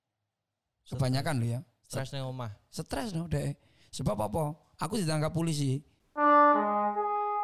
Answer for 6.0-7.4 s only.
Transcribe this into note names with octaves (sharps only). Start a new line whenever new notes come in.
D4
G#3
G#4